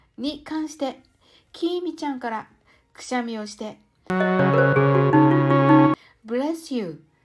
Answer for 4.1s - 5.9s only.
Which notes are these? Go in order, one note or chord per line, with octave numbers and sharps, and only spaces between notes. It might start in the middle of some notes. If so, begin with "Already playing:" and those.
Already playing: F#3
D#5
C#3 C#5
A#4
C5
C#3 G#4
F#4
C#3 D#4
F4
C#4 F4
D#4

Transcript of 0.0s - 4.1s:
に関して、きーみちゃんからくしゃみをして